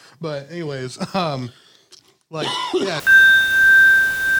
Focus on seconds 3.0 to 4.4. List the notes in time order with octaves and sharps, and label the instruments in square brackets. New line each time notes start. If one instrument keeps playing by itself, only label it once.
[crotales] G6